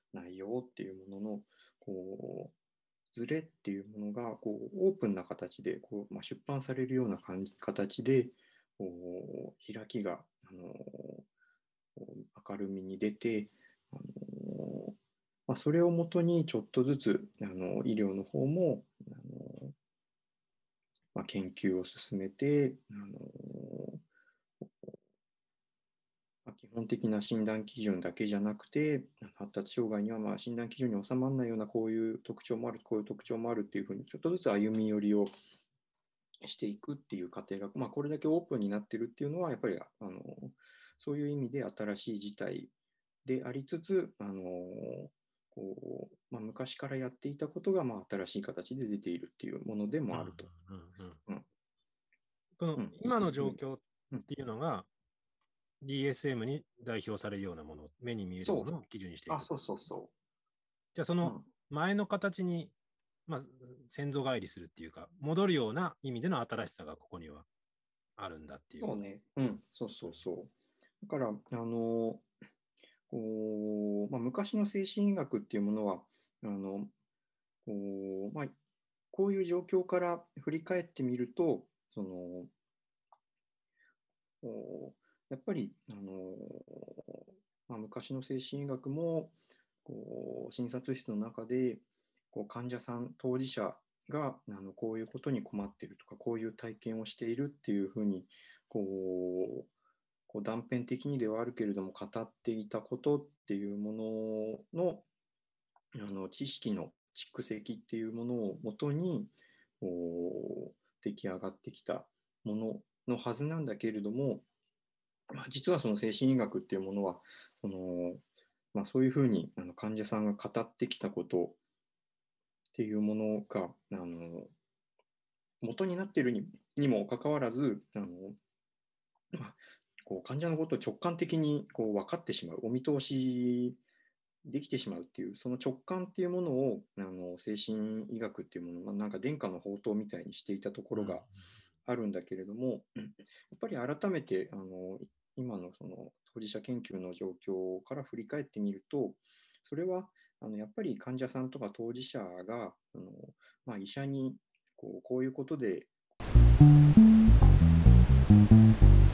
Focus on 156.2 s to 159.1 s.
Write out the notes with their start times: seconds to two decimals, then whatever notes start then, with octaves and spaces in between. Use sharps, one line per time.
156.35 A#1
156.60 D3
156.97 A3
157.27 A1
157.41 F#1
157.61 E2
157.86 A#1
158.09 C2
158.30 G#2
158.51 A2
158.82 G1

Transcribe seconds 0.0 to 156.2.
内容っていうもののこうズレっていうものがこうオープンな形でこう、まあ、出版されるような感じ形でこう開きがあの明るみに出てそれをもとにちょっとずつあの医療の方もあの、まあ、研究を進めてあの、まあ、基本的な診断基準だけじゃなくて発達障害にはまあ診断基準に収まらないようなこういう特徴もあるこういう特徴もあるっていうふうにちょっとずつ歩み寄りをしていくっていう過程が、まあ、これだけオープンになってるっていうのはやっぱりあのそういう意味で新しい事態でありつつあのこう、まあ、昔からやっていたことが、まあ、新しい形で出ているっていうものでもあると。この今の状況っていうのが、DSM に代表されるようなもの、目に見えるものを基準にしている。あ、そうそうそう。じゃあ、その前の形に、まあ、先祖返りするっていうか、戻るような意味での新しさがここにはあるんだっていう。そうね。うん、そうそうそう。だから、あの、まあ、昔の精神医学っていうものはあのこう,、まあ、こういう状況から振り返ってみるとそのやっぱりあの、まあ、昔の精神医学もこう診察室の中でこう患者さん当事者があのこういうことに困ってるとかこういう体験をしているっていうふうにこうこう断片的にではあるけれども語っていたことっていうもののあの知識の蓄積っていうものをもとに出来上がってきたもののはずなんだけれども、まあ、実はその精神医学っていうものはその、まあ、そういうふうにあの患者さんが語ってきたことっていうものがあの元になっているにもかかわらずあの、まあ、こう患者のことを直感的にこう分かってしまうお見通しできてしまうっていうその直感っていうものをあの精神医学っていうもの、まあ、なんか殿下の宝刀みたいにしていたところがあるんだけれども、 やっぱり改めてあの今のその当事者研究の状況から振り返ってみるとそれはあのやっぱり患者さんとか当事者があの、まあ、医者にこうこういうことで